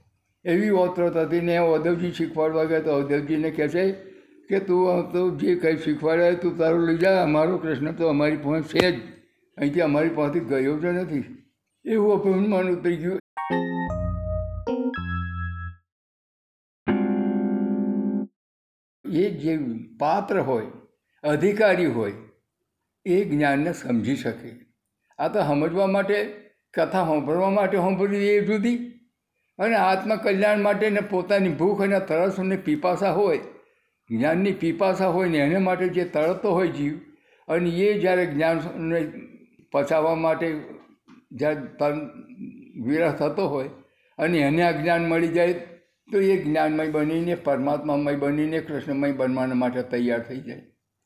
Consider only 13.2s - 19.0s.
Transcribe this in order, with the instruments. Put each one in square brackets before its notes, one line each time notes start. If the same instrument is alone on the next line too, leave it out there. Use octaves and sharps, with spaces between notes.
[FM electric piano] G5 A#5 C#6
F3 C4 G#4 A5 A#6
A1 F2 D#5
B3 C4 A#4
F2 E6 G#6
[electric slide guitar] G3 G#3 C4 D4 F4 F#4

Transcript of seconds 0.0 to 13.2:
એવી ઓતરત હતી ને ઓદવજી શીખવાડવા ગયા તો ઉદ્ધવજીને કહે છે કે તું તો જે કંઈ શીખવાડે તું તારું લઈ જા. અમારો કૃષ્ણ તો અમારી પહોંચ છે જ. અહીંથી અમારી પાસેથી ગયો જ નથી. એવું અભિમાન ઉતરી ગયું.